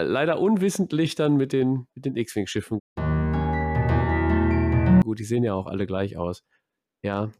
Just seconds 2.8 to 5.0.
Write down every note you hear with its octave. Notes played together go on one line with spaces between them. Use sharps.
D#2
C#4
B6
B2
E2
B6
A3
D7
B2
F#3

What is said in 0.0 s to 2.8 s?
leider unwissentlich dann mit den, mit den X-Wing-Schiffen.